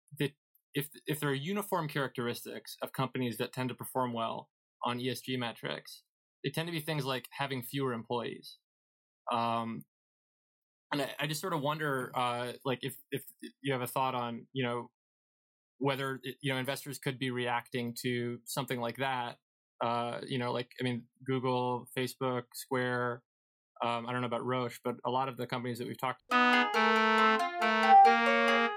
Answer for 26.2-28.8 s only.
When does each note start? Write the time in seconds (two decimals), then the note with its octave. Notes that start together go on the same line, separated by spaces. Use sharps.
26.31 B3 D#4
26.53 G#4
26.74 A3 A#4
26.96 A#4
27.18 C4
27.39 F4
27.61 A3 A#4
27.83 G4
28.05 A#3 A#4
28.26 C#5
28.48 G#4